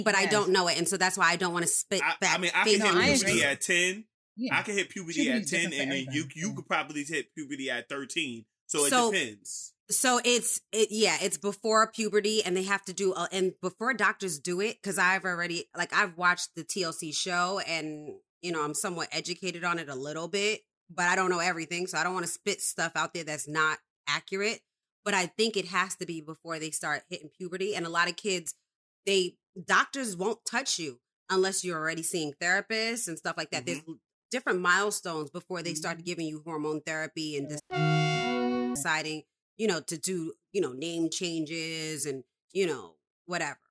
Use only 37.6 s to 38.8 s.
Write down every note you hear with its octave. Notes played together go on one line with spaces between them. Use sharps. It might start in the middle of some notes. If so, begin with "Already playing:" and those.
D#3 F#4 F5
B3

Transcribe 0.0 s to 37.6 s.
but I don't know it, and so that's why I don't want to spit. I, back I mean, I face can hit I puberty at ten. Yeah. I can hit puberty at ten, and then you you could probably hit puberty at thirteen. So, So- it depends. So it's it yeah, it's before puberty and they have to do uh, and before doctors do it cuz I've already like I've watched the TLC show and you know, I'm somewhat educated on it a little bit, but I don't know everything, so I don't want to spit stuff out there that's not accurate, but I think it has to be before they start hitting puberty and a lot of kids they doctors won't touch you unless you're already seeing therapists and stuff like that. Mm-hmm. There's different milestones before they start mm-hmm. giving you hormone therapy and Correct.